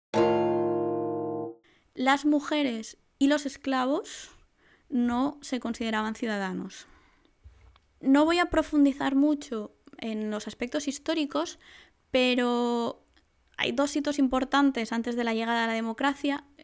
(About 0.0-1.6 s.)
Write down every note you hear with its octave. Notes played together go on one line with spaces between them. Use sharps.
A2 D#3 F4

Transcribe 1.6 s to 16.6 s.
las mujeres y los esclavos no se consideraban ciudadanos. No voy a profundizar mucho en los aspectos históricos, pero hay dos hitos importantes antes de la llegada a la democracia.